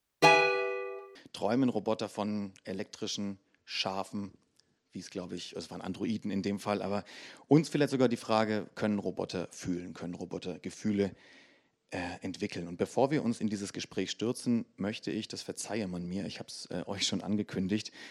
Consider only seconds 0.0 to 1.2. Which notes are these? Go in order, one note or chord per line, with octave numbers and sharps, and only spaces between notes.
G4 B4 E5 G#5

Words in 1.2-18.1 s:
Träumen Roboter von elektrischen Schafen, wie es glaube ich, es waren Androiden in dem Fall, aber uns vielleicht sogar die Frage, können Roboter fühlen, können Roboter Gefühle äh, entwickeln. Und bevor wir uns in dieses Gespräch stürzen, möchte ich, das verzeihe man mir, ich habe es äh, euch schon angekündigt,